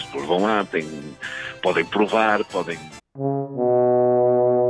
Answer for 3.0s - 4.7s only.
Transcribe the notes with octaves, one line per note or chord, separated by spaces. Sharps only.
C#3
B2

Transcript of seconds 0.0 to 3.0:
as pessoas vão lá, têm, podem provar, podem,